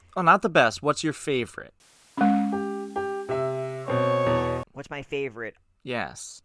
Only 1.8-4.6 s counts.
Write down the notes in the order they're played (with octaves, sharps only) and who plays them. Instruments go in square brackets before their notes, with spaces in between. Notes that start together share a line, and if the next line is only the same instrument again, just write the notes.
[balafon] G#3 C#4
[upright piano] G4
G4
C3 E5
[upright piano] B2 C4 [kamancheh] C#5
[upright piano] E2 B2